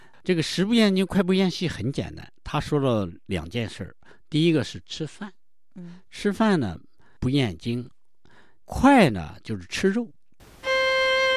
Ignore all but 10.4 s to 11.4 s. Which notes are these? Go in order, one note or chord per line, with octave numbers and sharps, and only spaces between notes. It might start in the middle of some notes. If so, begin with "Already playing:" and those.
C5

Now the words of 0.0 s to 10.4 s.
这个“食不厌精，脍不厌细”很简单，他说了两件事儿。第一个是吃饭，嗯，吃饭呢不厌精，快呢就是吃肉，